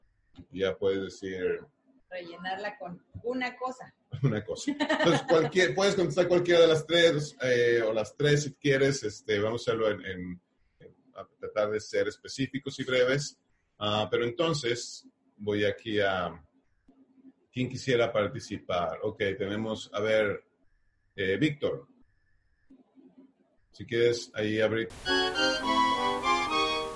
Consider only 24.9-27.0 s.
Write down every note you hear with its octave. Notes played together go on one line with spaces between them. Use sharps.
C#4 F#4 A4 F#6 G#6
C4 D#4 G4 F6 G6
A3 C4 E4 B5 C#6
B3 D4 G4
C4 F4 G#4 C6 D6
A#3 D#4 G4 C#6 D#6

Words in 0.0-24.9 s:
ya puedes decir... Rellenarla con una cosa. Una cosa. Entonces, cualquier, puedes contestar cualquiera de las tres, eh, o las tres si quieres, este, vamos a hacerlo en, a tratar de ser específicos y breves. Ah, pero entonces, voy aquí a... ¿Quién quisiera participar? Ok, tenemos, a ver, eh, Víctor. Si quieres ahí abrir